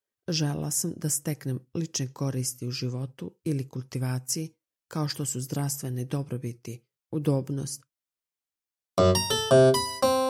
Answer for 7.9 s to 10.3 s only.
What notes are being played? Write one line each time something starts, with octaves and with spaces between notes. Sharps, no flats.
F#2
A#5
A4
C3
B5
C4